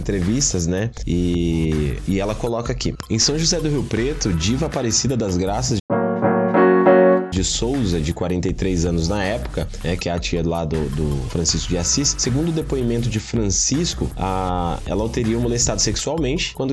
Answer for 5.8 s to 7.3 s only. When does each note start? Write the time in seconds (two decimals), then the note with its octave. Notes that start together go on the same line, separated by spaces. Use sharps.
5.90 A2 F#3 A#3
6.22 A2 F#3 A#3
6.54 F#3 A#3 C#4 F#4
6.86 F#3 A#3 C#4 F#4